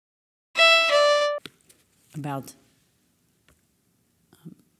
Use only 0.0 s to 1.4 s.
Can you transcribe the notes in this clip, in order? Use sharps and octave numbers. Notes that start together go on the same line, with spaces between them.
E5
D5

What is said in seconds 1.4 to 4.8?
About um,